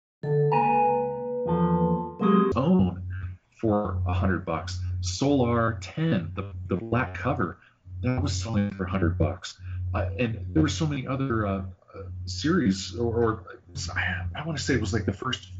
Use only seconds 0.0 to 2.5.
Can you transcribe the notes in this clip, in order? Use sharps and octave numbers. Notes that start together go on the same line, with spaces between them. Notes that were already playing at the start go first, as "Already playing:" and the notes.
D3 A4
C#2 A#3 B4 G#5 A#5
E2 F3 A4
F#3 G#3 A#3 C4 G4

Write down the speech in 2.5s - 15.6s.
own for a hundred bucks. Solar 10, the the black cover, that was selling for hundred bucks, uh, and there were so many other uh, uh series or, or I, want to say it was like the first